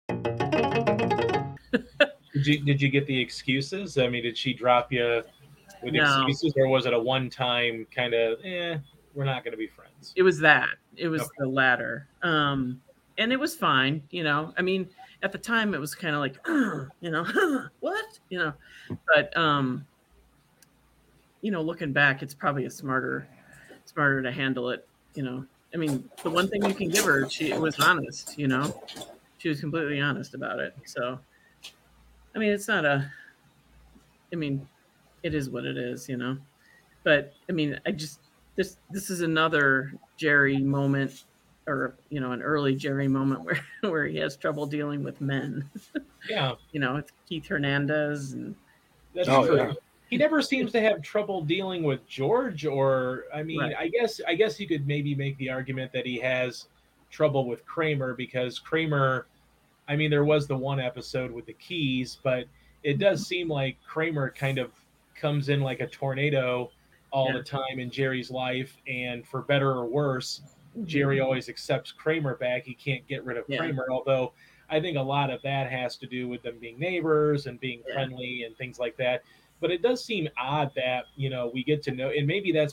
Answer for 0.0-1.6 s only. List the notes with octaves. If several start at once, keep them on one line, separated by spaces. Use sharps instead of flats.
A#1
A#2
C#3 F#4
D#4
D#2 A#3
C#4
C#3 A#3
A#2 G#3
A#3
A#1
G#4
A#2 A#4
F#4
C#3 G#4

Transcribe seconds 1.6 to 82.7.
did you did you get the excuses? I mean, did she drop you with no. excuses, or was it a one time kind of, eh, we're not going to be friends. It was that. It was okay. the latter. Um, and it was fine. You know, I mean, at the time it was kind of like, you know, what, you know, but um, you know, looking back, it's probably a smarter, smarter to handle it. You know, I mean, the one thing you can give her, she was honest. You know, she was completely honest about it. So, I mean, it's not a. I mean, it is what it is, you know. But I mean, I just this this is another Jerry moment, or you know, an early Jerry moment where where he has trouble dealing with men. Yeah, you know, it's Keith Hernandez and that's Oh, true. yeah. He never seems to have trouble dealing with George, or I mean, Right. I guess I guess you could maybe make the argument that he has trouble with Kramer because Kramer. I mean, there was the one episode with the keys, but it does mm-hmm. seem like Kramer kind of comes in like a tornado all Yeah. the time in Jerry's life, and for better or worse, Jerry mm-hmm. always accepts Kramer back. He can't get rid of Yeah. Kramer, although I think a lot of that has to do with them being neighbors and being Yeah. friendly and things like that. But it does seem odd that, you know, we get to know, and maybe that's